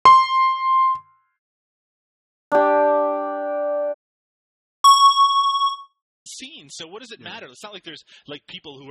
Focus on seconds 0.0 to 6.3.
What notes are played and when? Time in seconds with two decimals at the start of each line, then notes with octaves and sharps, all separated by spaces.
0.05 C6
2.52 D4 G4
4.84 C#6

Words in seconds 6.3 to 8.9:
scene. So what does it matter? It's not like there's like people who